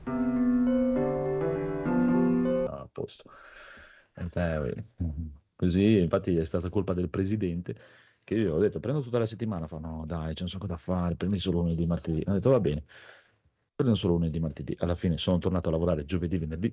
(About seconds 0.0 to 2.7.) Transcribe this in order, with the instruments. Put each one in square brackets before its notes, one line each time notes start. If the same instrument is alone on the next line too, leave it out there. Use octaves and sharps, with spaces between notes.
[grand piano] C3 [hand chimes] B3
[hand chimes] B3
C5
[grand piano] D3 [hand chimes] G4
[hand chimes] G4
[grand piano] E3
[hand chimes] D4
[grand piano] F3 [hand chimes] B3
[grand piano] F3
[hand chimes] G4
C5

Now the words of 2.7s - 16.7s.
a posto. Te, così, infatti, è stata colpa del presidente che io ho detto: Prendo tutta la settimana. Fa no, dai, c'è un sacco da fare. Prendi solo lunedì, martedì. Ho detto: Va bene prendo solo lunedì, martedì. Alla fine sono tornato a lavorare giovedì, venerdì.